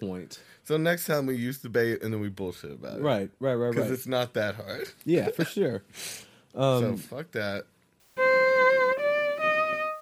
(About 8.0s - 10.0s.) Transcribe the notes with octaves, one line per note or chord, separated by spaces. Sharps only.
C5
D5
D#5